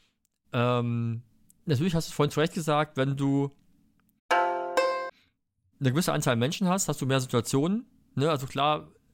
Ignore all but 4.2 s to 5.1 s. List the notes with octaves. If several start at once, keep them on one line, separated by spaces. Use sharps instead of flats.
C3 F3
C5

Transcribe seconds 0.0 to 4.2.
Ähm, natürlich hast du es vorhin zu Recht gesagt, wenn du